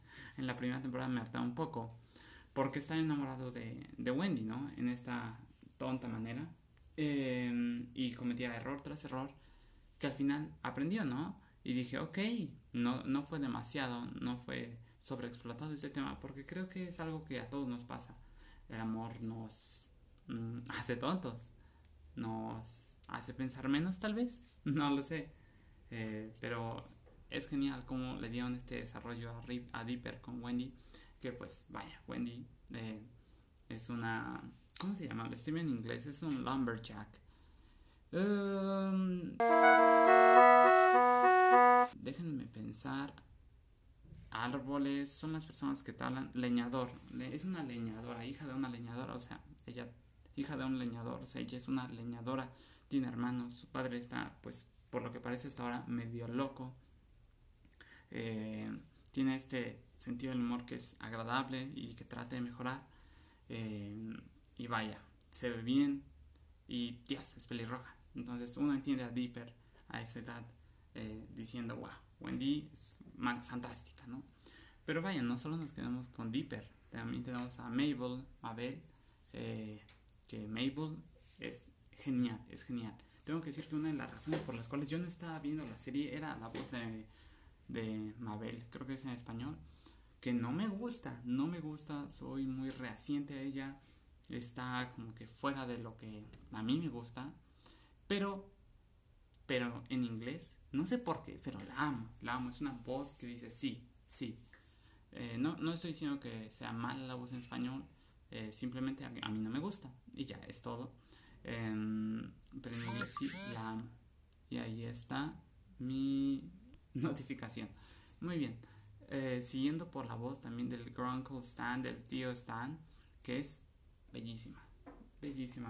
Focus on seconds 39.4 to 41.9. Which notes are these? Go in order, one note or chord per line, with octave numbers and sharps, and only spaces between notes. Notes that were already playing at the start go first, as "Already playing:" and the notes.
Already playing: A#3
E4
F#5
A#3
F#4 E5
B3
F#4
B3
F#4
B3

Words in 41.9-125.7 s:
déjenme pensar. Árboles son las personas que talan. Leñador. Es una leñadora, hija de una leñadora. O sea, ella, hija de un leñador. O sea, ella es una leñadora. Tiene hermanos. Su padre está, pues, por lo que parece hasta ahora, medio loco. Eh, tiene este sentido del humor que es agradable y que trata de mejorar. Eh, y vaya, se ve bien, y Dios, es pelirroja. Entonces uno entiende a Dipper a esa edad eh, diciendo, wow, Wendy es fantástica, ¿no? Pero vaya, no solo nos quedamos con Dipper, también tenemos a Mabel, Mabel, eh, que Mabel es genial, es genial. Tengo que decir que una de las razones por las cuales yo no estaba viendo la serie era la voz de, de Mabel, creo que es en español, que no me gusta, no me gusta, soy muy reaciente a ella está como que fuera de lo que a mí me gusta, pero, pero en inglés, no sé por qué, pero la amo, la amo, es una voz que dice sí, sí. Eh, no, no estoy diciendo que sea mala la voz en español, eh, simplemente a, mí no me gusta y ya es todo. Em, pero en inglés sí la amo. Y ahí está mi notificación. Muy bien. Eh, siguiendo por la voz también del Grunkle Stan, del tío Stan, que es bellísima, bellísima,